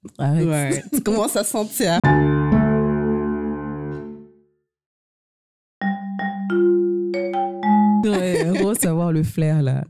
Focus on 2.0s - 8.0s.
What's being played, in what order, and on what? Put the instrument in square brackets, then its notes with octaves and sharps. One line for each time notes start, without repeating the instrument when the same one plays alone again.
[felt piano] D2 G#5 A6
[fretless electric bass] A3
[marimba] G3
G3
F4
C#5
G5
G#3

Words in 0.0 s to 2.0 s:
Arrête. Ouais, tu commences à sentir.